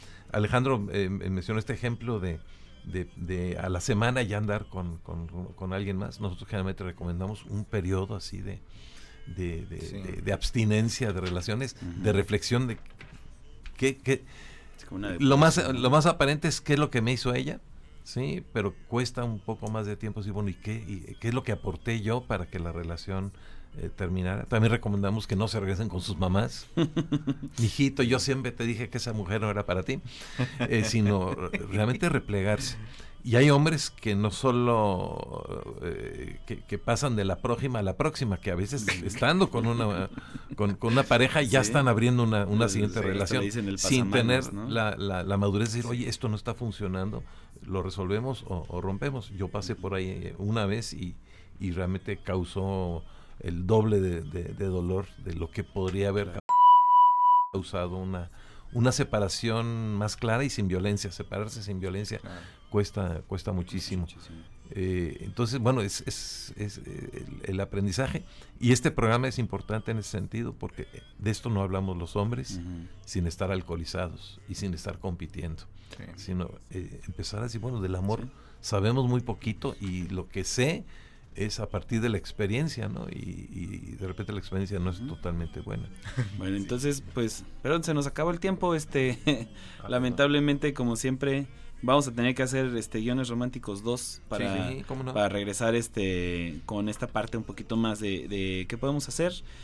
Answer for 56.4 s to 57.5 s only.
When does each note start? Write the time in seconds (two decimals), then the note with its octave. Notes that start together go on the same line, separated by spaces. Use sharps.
56.49 B5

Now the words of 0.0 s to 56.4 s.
Alejandro eh, mencionó este ejemplo de, de, de a la semana ya andar con, con- con alguien más. Nosotros generalmente recomendamos un periodo así de, de, de- Sí. de- de abstinencia de relaciones, de reflexión de qué, qué, lo más, lo más aparente es qué es lo que me hizo ella, sí, pero cuesta un poco más de tiempo. Sí, bueno, ¿y qué, y qué es lo que aporté yo para que la relación eh, terminara? También recomendamos que no se regresen con sus mamás. Mijito, yo siempre te dije que esa mujer no era para ti, eh, sino realmente replegarse. Y hay hombres que no solo eh, que, que pasan de la próxima a la próxima, que a veces estando con una con, con una pareja ya Sí. están abriendo una, una siguiente sí, relación sin tener ¿no? la, la, la madurez de decir, oye, esto no está funcionando, lo resolvemos o, o rompemos. Yo pasé por ahí eh, una vez y, y realmente causó el doble de, de- de dolor de lo que podría haber Claro.